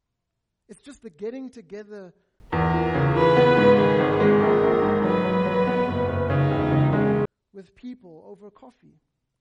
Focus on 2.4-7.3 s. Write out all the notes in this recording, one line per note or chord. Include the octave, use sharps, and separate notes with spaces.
E2 A#4
E3
C#3
E3 B4
B3
G#2
D#3 G#4
G#1
G#3
A#1 A#4
A#1
G#2
F#3 B4
F#3
F#3
B3
F#1
F#1
C#3 D#4
E1
C#3
G#3 C#4